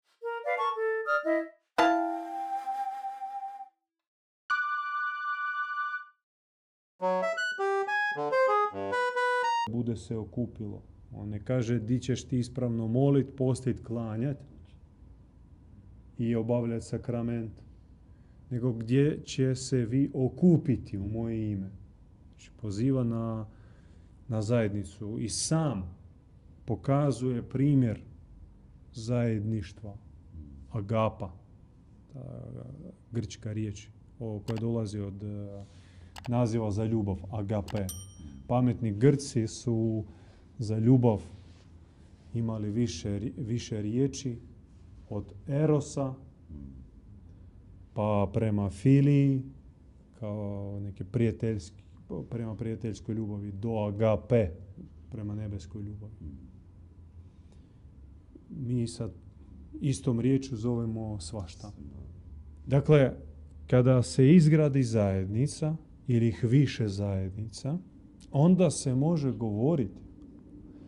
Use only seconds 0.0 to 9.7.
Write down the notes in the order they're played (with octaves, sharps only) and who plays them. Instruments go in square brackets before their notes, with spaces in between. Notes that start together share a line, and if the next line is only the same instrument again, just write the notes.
[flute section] A#4
B4 D5 F5
A#4 A5 C#6
A4
D5 D#6 F6
E4 D#5
[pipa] E4 F5 A5 [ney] G5
[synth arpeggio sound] D6 F#6
[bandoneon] F#3
E5
F#6
G4
G#5
D3
C5
G#4
G2
B4
B4
A#5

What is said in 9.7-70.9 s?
bude se okupilo. On ne kaže di ćeš ti ispravno molit, postit, klanjat i obavljati sakrament, nego gdje će se vi okupiti u moje ime. Znači poziva na, na zajednicu i sam pokazuje primjer zajedništva, agapa, ta grčka riječ koja dolazi od e, naziva za ljubav, agape. Pametni Grci su za ljubav imali više, više riječi od erosa pa prema filiji kao neke prijateljski prema prijateljskoj ljubavi do agape prema nebeskoj ljubavi. Mi sad istom riječu zovemo svašta. Dakle, kada se izgradi zajednica ili ih više zajednica, onda se može govoriti